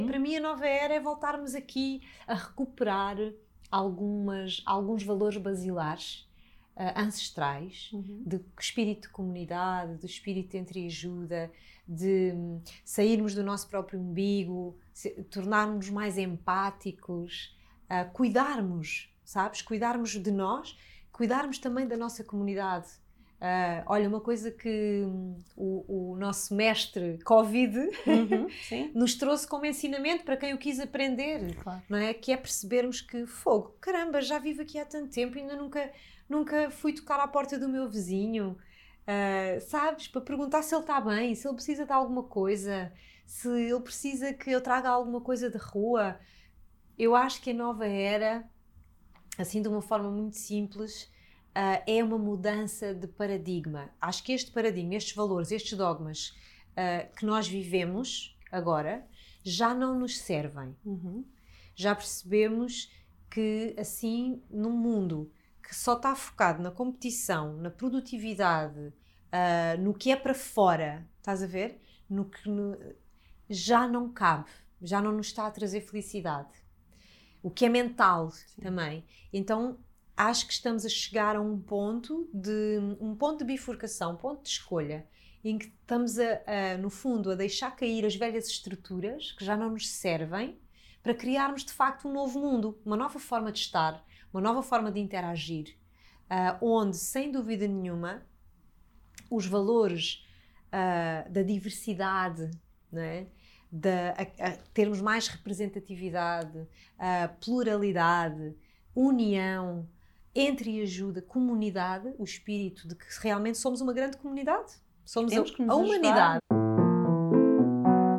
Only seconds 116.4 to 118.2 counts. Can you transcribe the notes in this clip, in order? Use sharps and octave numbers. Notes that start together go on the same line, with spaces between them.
A2
F3 A#3
E3
A3 C4 E4
B2
F#3 B3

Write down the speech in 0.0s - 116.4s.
Para mim a nova era é voltarmos aqui a recuperar algumas, alguns valores basilares uh, ancestrais uhum. de espírito de comunidade, de espírito de entreajuda, de um, sairmos do nosso próprio umbigo, tornarmos mais empáticos, uh, cuidarmos, sabes? Cuidarmos de nós, cuidarmos também da nossa comunidade Uh, olha, uma coisa que um, o, o, nosso mestre Covid uhum, nos trouxe como ensinamento para quem o quis aprender, claro. não é? Que é percebermos que fogo, caramba, já vivo aqui há tanto tempo e ainda nunca, nunca fui tocar à porta do meu vizinho, uh, sabes? Para perguntar se ele está bem, se ele precisa de alguma coisa, se ele precisa que eu traga alguma coisa de rua. Eu acho que a nova era, assim de uma forma muito simples, uh, é uma mudança de paradigma. Acho que este paradigma, estes valores, estes dogmas uh, que nós vivemos agora já não nos servem. Uhum. Já percebemos que, assim, num mundo que só está focado na competição, na produtividade, uh, no que é para fora, estás a ver? No que no, já não cabe, já não nos está a trazer felicidade. O que é mental Sim. também. Então acho que estamos a chegar a um ponto de um ponto de bifurcação, um ponto de escolha, em que estamos a, a, no fundo a deixar cair as velhas estruturas que já não nos servem para criarmos de facto um novo mundo, uma nova forma de estar, uma nova forma de interagir, uh, onde sem dúvida nenhuma os valores uh, da diversidade, né? da a, termos mais representatividade, pluralidade, união, entre e ajuda, comunidade, o espírito de que realmente somos uma grande comunidade. Somos a, a ajudar, humanidade.